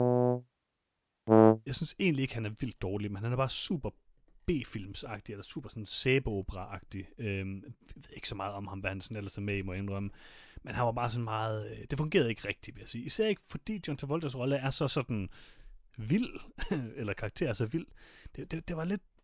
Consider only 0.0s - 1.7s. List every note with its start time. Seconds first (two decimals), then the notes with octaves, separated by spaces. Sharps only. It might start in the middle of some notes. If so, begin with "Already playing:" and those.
Already playing: B2
1.29 A2